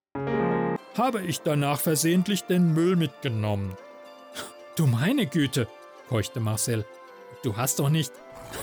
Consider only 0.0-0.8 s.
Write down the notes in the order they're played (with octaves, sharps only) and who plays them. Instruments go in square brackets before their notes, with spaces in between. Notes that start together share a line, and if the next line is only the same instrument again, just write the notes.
[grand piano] C#3
A#3
G#3
F3
A#3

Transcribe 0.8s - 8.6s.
habe ich danach versehentlich den Müll mitgenommen. Du meine Güte, keuchte Marcel. Du hast doch nicht.